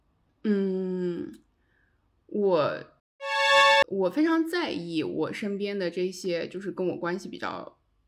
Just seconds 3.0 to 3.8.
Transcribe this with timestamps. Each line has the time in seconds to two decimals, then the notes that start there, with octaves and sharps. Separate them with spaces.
3.20 C#5 A5